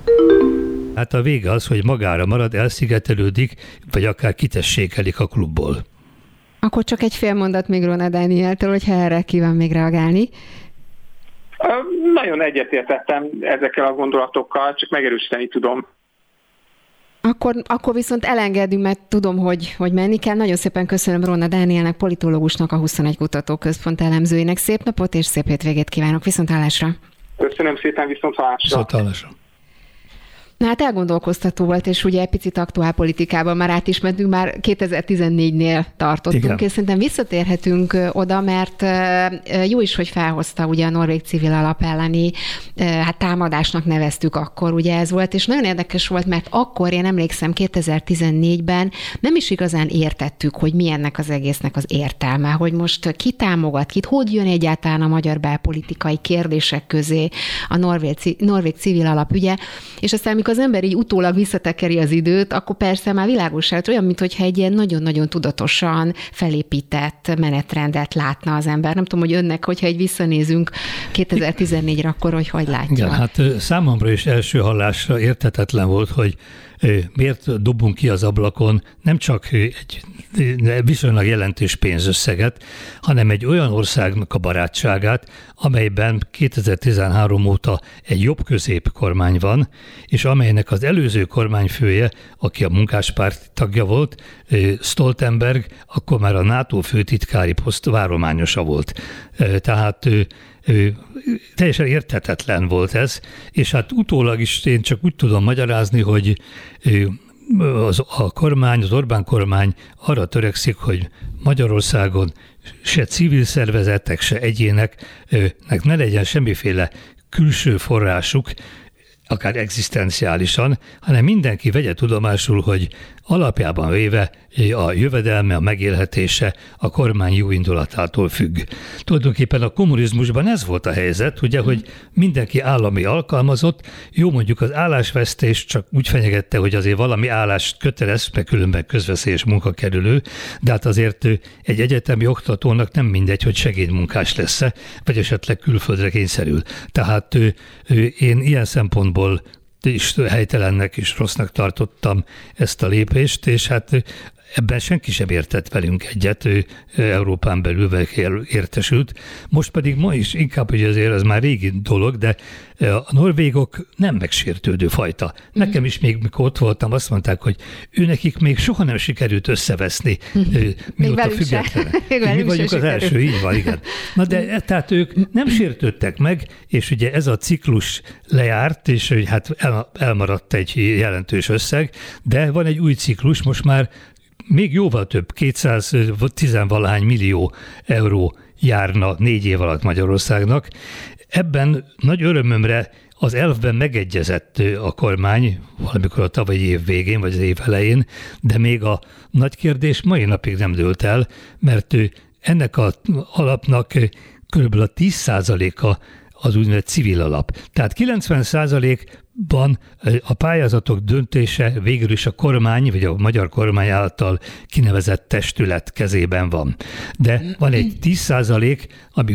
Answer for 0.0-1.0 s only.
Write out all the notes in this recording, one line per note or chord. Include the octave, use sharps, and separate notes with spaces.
A#4
E4
G4
C4